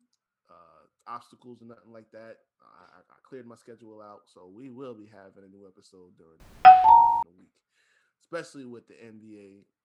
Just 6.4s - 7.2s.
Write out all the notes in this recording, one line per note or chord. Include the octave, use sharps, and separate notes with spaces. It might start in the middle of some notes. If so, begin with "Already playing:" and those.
F#5
A5 A#5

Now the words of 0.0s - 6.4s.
uh, obstacles or nothing like that. I, I- I cleared my schedule out, so we will be having a new episode during